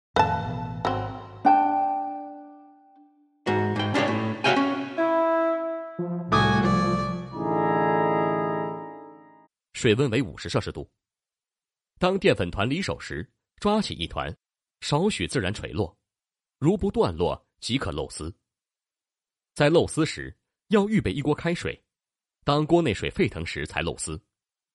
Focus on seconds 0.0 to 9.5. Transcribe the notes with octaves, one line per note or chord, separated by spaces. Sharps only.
F2 A2 D#3 B4 F5 A5
A1 B2
G#1 F#3 C4
D4 G5 A5
G#2 F#4
G#2 G5
C#4 D4 F4 G4 C#5
A2
F#4 C#5 E5 F5 G5 G#5
C#4
E4
F3
C2 A2 A3 F#4 G#5 D6 D#6
F3 D5
A1 D3 D#4 E4 G#4 A#5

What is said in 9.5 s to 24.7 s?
水温为五十摄氏度。当淀粉团离手时，抓起一团，少许自然垂落，如不断落即可漏丝。在漏丝时，要预备一锅开水，当锅内水沸腾时才漏丝。